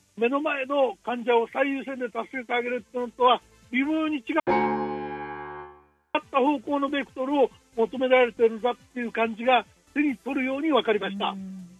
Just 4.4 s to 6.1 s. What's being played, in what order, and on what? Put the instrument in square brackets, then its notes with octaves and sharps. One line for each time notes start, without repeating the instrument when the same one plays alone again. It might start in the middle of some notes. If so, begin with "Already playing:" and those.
[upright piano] D2 C5 G#5 A#5 C#7